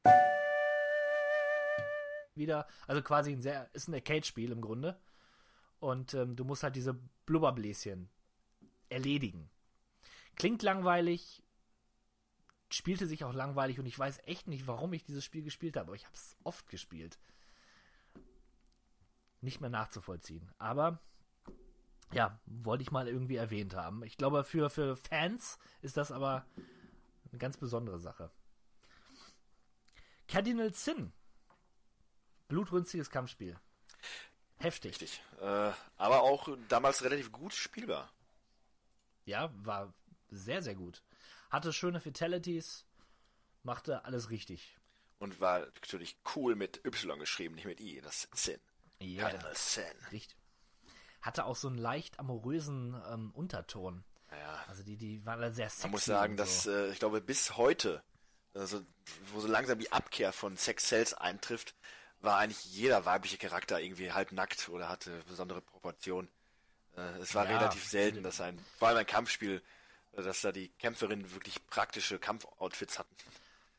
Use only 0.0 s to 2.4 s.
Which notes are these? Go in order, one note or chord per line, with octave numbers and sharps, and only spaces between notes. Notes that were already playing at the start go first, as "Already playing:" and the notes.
D5 F#5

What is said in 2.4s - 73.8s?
wieder. Also quasi ein sehr, ist ein Arcade-Spiel im Grunde. Und ähm, du musst halt diese Blubberbläschen erledigen. Klingt langweilig, spielte sich auch langweilig und ich weiß echt nicht, warum ich dieses Spiel gespielt habe, aber ich habe es oft gespielt. Nicht mehr nachzuvollziehen. Aber ja, wollte ich mal irgendwie erwähnt haben. Ich glaube, für, für Fans ist das aber eine ganz besondere Sache. Cardinal Sin. Blutrünstiges Kampfspiel. Heftig. Richtig. Äh, aber auch damals relativ gut spielbar. Ja, war sehr, sehr gut hatte schöne Fatalities, machte alles richtig. Und war natürlich cool mit Y geschrieben, nicht mit I, das Sin. Ja, Cardinal Sin. Richtig. Hatte auch so einen leicht amorösen ähm, Unterton. Ja. Also die, die waren sehr sexy. Man muss sagen, so. dass äh, ich glaube bis heute, also wo so langsam die Abkehr von Sex Cells eintrifft, war eigentlich jeder weibliche Charakter irgendwie halb nackt oder hatte besondere Proportionen. Äh, es war ja, relativ selten, dass ein, vor allem ein Kampfspiel dass da die Kämpferinnen wirklich praktische Kampfoutfits hatten.